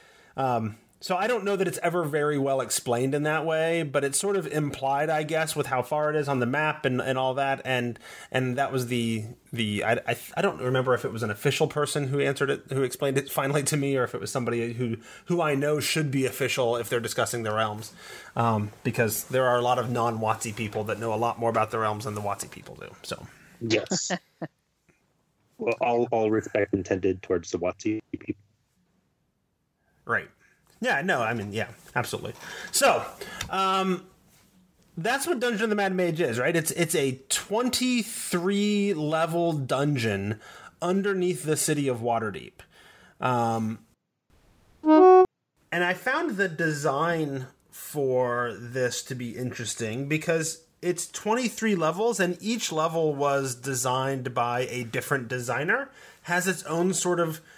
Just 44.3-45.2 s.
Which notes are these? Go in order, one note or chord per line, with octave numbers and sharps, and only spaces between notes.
D#4
F#4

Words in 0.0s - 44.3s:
Um, so I don't know that it's ever very well explained in that way, but it's sort of implied, I guess, with how far it is on the map and, and all that. And and that was the the I, I I don't remember if it was an official person who answered it, who explained it finally to me, or if it was somebody who who I know should be official if they're discussing the realms, um, because there are a lot of non Watsy people that know a lot more about the realms than the Watsy people do. So. Yes. well, all all respect intended towards the Watsi people. Right. Yeah, no, I mean, yeah, absolutely. So, um that's what Dungeon of the Mad Mage is, right? It's it's a 23 level dungeon underneath the city of Waterdeep. Um